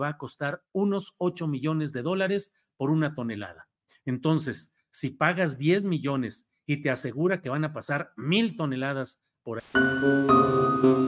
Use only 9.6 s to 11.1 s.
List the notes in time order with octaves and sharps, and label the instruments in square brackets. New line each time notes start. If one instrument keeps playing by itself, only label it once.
[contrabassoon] C3 [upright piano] F#6
[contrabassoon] C#3
[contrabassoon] C3 [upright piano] D#6
[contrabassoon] C3